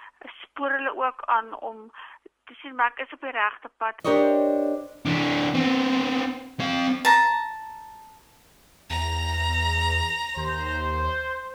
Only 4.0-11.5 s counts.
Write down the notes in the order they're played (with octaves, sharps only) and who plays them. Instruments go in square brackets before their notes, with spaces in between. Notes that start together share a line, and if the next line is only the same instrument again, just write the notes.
[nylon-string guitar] D4 G4 A#4 C5 C#5 D#5
[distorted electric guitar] E3 D4
B3 C4
C4 F5
[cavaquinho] A5 A#5
[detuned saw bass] E2 [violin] A#5
[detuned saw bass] D#2 [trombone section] C5